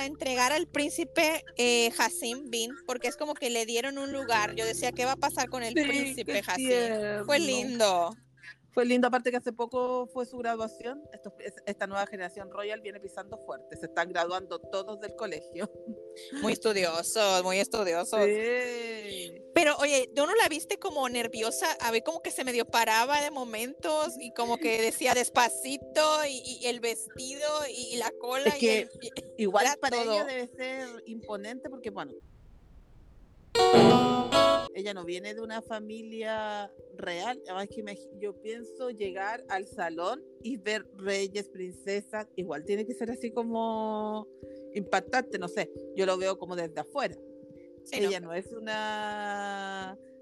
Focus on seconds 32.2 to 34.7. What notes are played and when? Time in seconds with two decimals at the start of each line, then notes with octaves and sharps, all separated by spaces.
33.55 F#4 A#4
33.73 F#2 A#2 C#3 E3 G3
33.90 B3
34.32 C#4 E4 C#5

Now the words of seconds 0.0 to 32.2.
entregara el príncipe eh, Hassim Bin, porque es como que le dieron un lugar. Yo decía, ¿qué va a pasar con el Sí, príncipe Hassim? tierno. Fue lindo. Fue lindo, aparte que hace poco fue su graduación. Esta nueva generación Royal viene pisando fuerte. Se están graduando todos del colegio. Muy estudioso, muy estudioso. Sí. Pero oye, ¿tú no la viste como nerviosa? A ver, como que se medio paraba de momentos y como que decía despacito y, y el vestido y, y la cola. Es y que- el- Igual para todo. ella debe ser imponente porque, bueno,